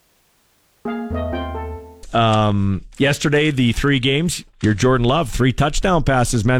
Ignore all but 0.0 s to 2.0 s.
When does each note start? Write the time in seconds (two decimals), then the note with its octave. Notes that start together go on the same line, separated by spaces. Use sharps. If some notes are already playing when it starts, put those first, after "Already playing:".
0.85 A#3 G#4 F5
1.10 E2 A3 B3 D#5
1.32 D#2 C4 F4 G5
1.55 A4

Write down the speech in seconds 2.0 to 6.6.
Um, yesterday, the three games, your Jordan Love, three touchdown passes, man.